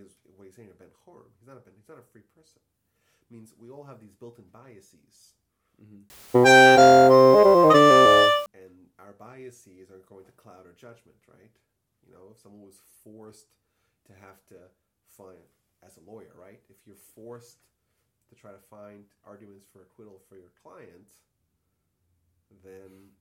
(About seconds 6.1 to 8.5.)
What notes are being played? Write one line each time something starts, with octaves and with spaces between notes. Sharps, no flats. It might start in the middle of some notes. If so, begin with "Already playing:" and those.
B2
C3 G5
C3 F5
C5
G#3
G3
F3
D#3
D#5
D3 D5
C3
G#2